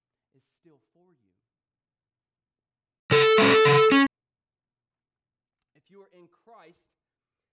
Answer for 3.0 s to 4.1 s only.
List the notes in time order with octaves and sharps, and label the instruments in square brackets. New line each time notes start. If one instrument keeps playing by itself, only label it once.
[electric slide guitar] C#3 A4
G#3 C#4
C#3
C#4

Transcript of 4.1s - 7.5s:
If you are in Christ,